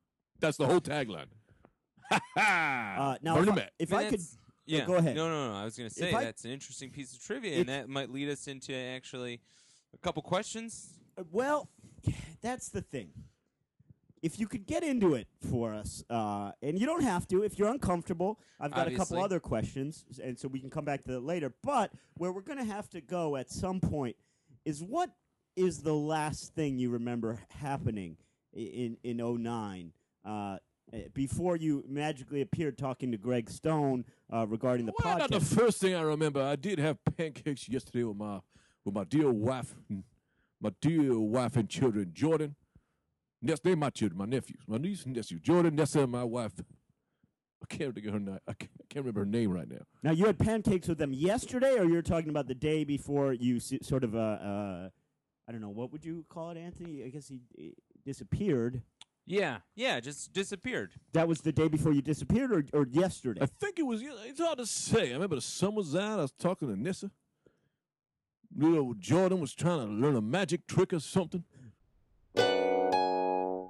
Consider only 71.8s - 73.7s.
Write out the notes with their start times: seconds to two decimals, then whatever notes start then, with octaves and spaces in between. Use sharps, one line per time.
72.37 F#2 D4 B4 F#5
72.92 G#5